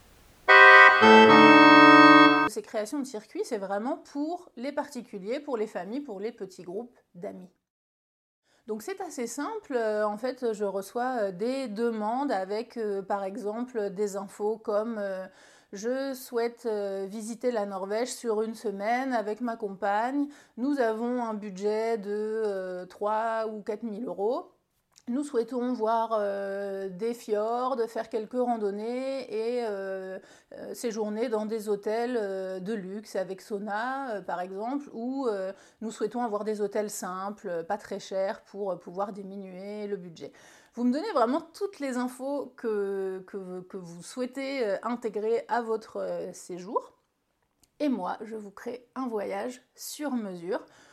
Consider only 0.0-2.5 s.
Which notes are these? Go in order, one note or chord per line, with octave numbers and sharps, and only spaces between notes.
G4 C5 D#5 F#5 B5 C#6
A2 A3 A4 E6 G6
D3 D#4 C#6 E6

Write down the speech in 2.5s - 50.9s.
ces créations de circuits, c'est vraiment pour les particuliers, pour les familles, pour les petits groupes d'amis. Donc c'est assez simple. Euh, en fait, je reçois euh, des demandes avec, euh, par exemple, des infos comme je souhaite visiter la Norvège sur une semaine avec ma compagne. Nous avons un budget de 3 ou 4 000 euros. Nous souhaitons voir euh, des fjords, faire quelques randonnées et euh, euh, séjourner dans des hôtels de luxe avec sauna par exemple, ou nous souhaitons avoir des hôtels simples, pas très chers pour pouvoir diminuer le budget. Vous me donnez vraiment toutes les infos que, que vous souhaitez intégrer à votre séjour et moi je vous crée un voyage sur mesure